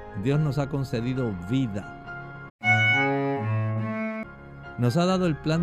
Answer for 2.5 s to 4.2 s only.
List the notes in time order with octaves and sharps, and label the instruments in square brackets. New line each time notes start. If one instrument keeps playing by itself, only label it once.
[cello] A2 F#5
C#3
A2
A3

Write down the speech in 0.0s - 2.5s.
Dios nos ha concedido vida.